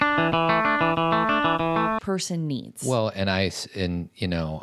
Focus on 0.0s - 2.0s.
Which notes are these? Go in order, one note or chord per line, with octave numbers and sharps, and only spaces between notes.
D4
E3
E3
A3
D4
E3
E3
A3
D4
E3
E3
A3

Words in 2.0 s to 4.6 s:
person needs. Well, and I and you know,